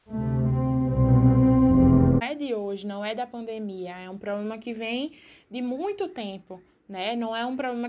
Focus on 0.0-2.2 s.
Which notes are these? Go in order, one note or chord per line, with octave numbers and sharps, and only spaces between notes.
D2 C3 A3
C4
C2 B2 C4
F1 E2 C3